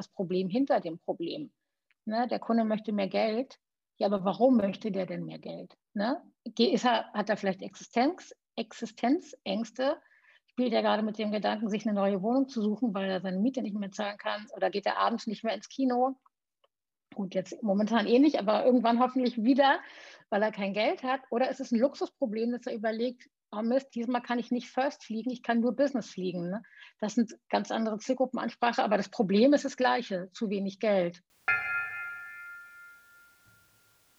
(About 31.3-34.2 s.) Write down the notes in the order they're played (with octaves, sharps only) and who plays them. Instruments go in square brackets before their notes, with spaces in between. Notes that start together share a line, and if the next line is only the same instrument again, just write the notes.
[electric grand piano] F6 G#6 A6 C7 D7 D#7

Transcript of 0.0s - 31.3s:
das Problem hinter dem Problem. Ne? Der Kunde möchte mehr Geld. Ja, aber warum möchte der denn mehr Geld? Ne? Ist er, hat er vielleicht Existenz, Existenzängste? Spielt er gerade mit dem Gedanken, sich eine neue Wohnung zu suchen, weil er seine Miete nicht mehr zahlen kann? Oder geht er abends nicht mehr ins Kino? Gut, jetzt momentan eh nicht, aber irgendwann hoffentlich wieder, weil er kein Geld hat. Oder ist es ein Luxusproblem, dass er überlegt, oh Mist, diesmal kann ich nicht First fliegen, ich kann nur Business fliegen. Ne? Das sind ganz andere Zielgruppenansprache, aber das Problem ist das gleiche, zu wenig Geld.